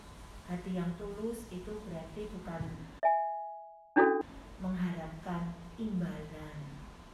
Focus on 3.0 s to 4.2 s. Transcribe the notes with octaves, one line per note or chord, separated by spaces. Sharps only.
E5 G#5
C#4 D4 E4 F#4 G#4 A4